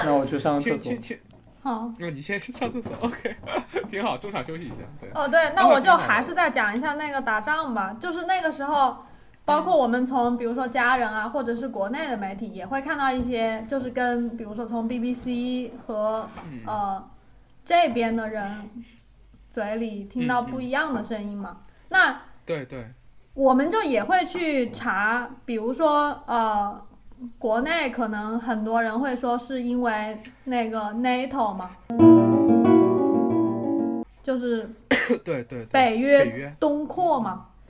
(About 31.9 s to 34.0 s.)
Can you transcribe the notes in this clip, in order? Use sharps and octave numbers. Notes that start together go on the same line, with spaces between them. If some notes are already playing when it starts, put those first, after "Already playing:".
Already playing: A#3
A#2 E4
G3
C#4
A#3
A#2 E4 F#4
G3
C#4
A#3
A#2 E4
G3
C#4
A#3